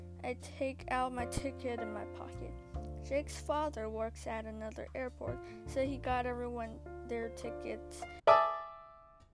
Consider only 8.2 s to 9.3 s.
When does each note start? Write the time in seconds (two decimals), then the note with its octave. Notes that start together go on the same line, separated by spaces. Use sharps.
8.27 D5 E5 G#5 A5 D6 D#6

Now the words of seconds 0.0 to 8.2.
I take out my ticket in my pocket. Jake's father works at another airport, so he got everyone their tickets